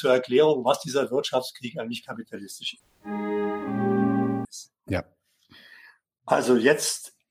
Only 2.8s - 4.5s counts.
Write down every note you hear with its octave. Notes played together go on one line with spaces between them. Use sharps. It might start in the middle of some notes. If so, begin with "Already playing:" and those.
G#3 D#4 G#4
A#2 G#3 C#4 G4